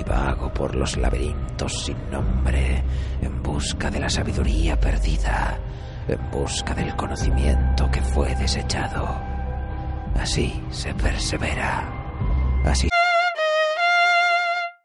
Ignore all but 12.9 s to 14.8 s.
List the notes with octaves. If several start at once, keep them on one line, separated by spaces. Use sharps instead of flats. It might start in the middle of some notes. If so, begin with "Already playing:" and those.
Already playing: F5
D#5
F5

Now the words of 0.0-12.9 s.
vago por los laberintos sin nombre, en busca de la sabiduría perdida, en busca del conocimiento que fue desechado. Así se persevera, así